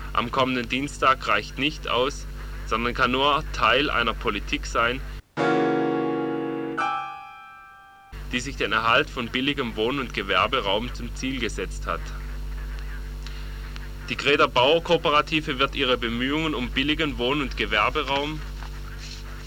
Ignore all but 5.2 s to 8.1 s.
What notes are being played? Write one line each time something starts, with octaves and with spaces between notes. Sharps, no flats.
C#3 E3 A#3 C#4 F4 F#4
G5 G#5 D6 E6 F#6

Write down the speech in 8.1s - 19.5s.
die sich den Erhalt von billigem Wohn- und Gewerberaum zum Ziel gesetzt hat. Die Greder Bauerkooperative wird ihre Bemühungen um billigen Wohn- und Gewerberaum